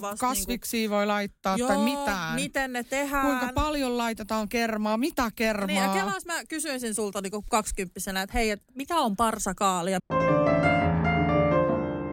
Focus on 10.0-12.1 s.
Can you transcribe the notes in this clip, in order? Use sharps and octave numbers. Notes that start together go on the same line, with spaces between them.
A1 C5
C5
D3 D5
A1 E5
A1 F5
E2
A3
F5
D3
D5
D3
F3 C5
C2